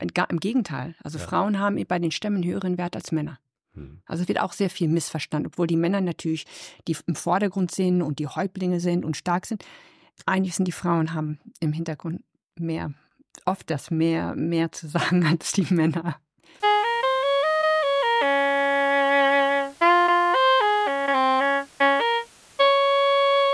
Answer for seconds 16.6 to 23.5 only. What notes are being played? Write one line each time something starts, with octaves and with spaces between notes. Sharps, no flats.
G#4
A#4
C5
C#5
D#5
D#5
C#5
A#4
C#4
F4
F4
C5
G#4
C#4
C#4
C4
C#4
C#4
A#4
C#5